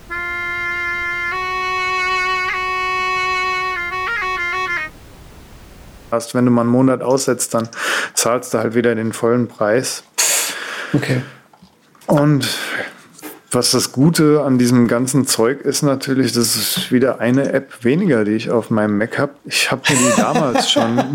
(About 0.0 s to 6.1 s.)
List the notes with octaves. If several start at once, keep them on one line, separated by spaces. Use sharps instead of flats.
F4
F#4
G#4
F#4
F4
F#4
A#4
G#4
F#4
F4
F#4
F4
D#4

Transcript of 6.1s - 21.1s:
hast. Wenn du mal einen Monat aussetzt, dann zahlst du halt wieder den vollen Preis. Okay. Und was das Gute an diesem ganzen Zeug ist natürlich, das ist wieder eine App weniger, die ich auf meinem Mac habe. Ich habe mir die damals schon